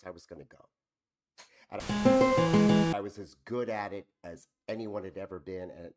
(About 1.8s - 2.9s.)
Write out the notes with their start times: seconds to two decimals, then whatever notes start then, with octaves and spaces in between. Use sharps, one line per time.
1.89 G#3
2.05 C4
2.21 C5
2.37 E3
2.53 G#3
2.69 E3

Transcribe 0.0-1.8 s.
I was going to go, and